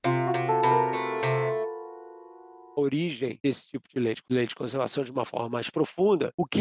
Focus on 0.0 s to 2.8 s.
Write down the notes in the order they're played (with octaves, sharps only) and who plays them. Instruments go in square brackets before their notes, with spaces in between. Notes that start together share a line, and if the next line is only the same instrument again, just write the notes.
[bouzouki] C3 [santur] F4
[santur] F#4
[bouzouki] C3
[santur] A4
[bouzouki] C3 [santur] B4
[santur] A#4
[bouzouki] A3 [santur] B4
[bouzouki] C3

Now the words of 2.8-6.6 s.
origem desse tipo de lei, lei de conservação de uma forma mais profunda, o que